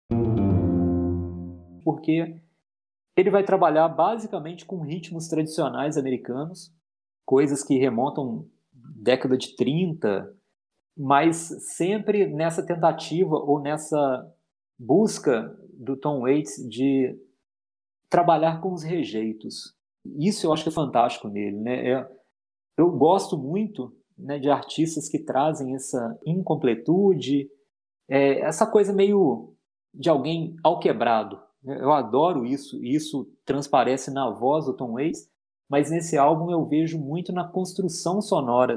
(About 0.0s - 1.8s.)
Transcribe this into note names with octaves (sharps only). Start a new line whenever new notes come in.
A#2
A2
G2
F2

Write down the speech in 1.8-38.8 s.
porque ele vai trabalhar basicamente com ritmos tradicionais americanos, coisas que remontam década de 30, mas sempre nessa tentativa ou nessa busca do Tom Waits de trabalhar com os rejeitos. Isso eu acho que é fantástico nele, né? É, eu gosto muito né, de artistas que trazem essa incompletude, é, essa coisa meio de alguém ao quebrado. Né? Eu adoro isso, e isso transparece na voz do Tom Waits, mas nesse álbum eu vejo muito na construção sonora